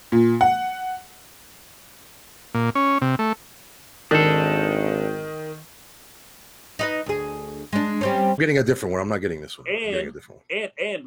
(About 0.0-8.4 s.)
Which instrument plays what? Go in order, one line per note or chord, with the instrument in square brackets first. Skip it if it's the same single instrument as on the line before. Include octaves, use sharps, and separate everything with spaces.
[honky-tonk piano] A#2
F#5
[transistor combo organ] A#2
C#4
C3
A3
[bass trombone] G#1 [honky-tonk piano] D#3 [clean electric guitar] D4 A4
[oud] D#4 B4 D#5
D2 G#4
G#3 D4
G3 C4 C#4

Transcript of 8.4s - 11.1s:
getting a different one. I'm not getting this one. Getting a And- different one. And and